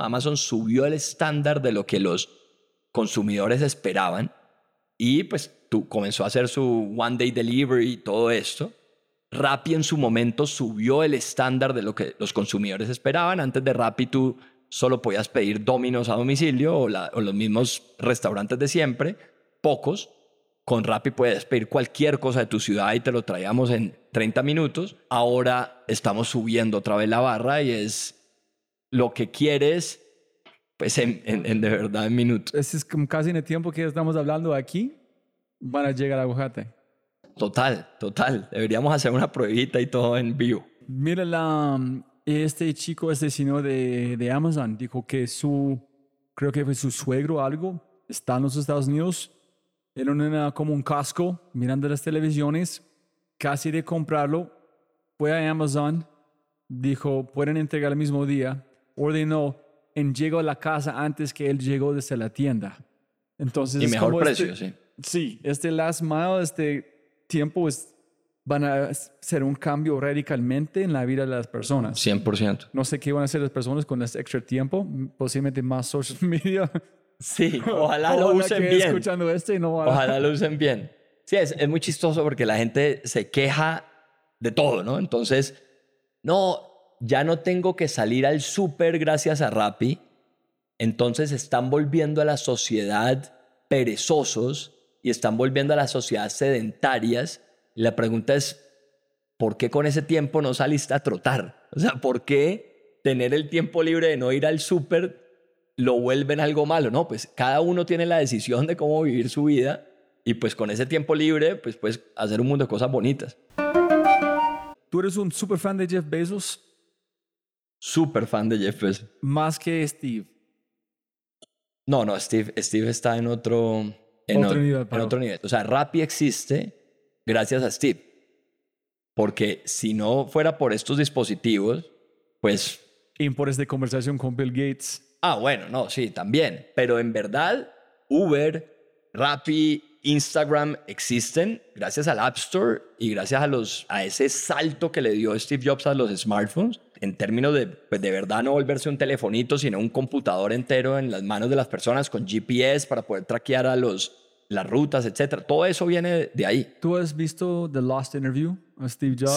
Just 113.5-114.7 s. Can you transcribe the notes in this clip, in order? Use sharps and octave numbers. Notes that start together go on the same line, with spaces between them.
D4
F4 D#5
D#4 F5
D4 G5
D4
A#5